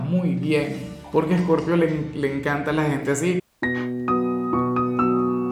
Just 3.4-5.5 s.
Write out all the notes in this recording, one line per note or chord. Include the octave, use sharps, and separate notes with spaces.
B2 A#6
F#3 B3 D#6
B2 C#6
D#6
F#3 B3 E6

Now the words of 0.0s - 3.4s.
muy bien, porque a Escorpio le, le encanta a la gente así,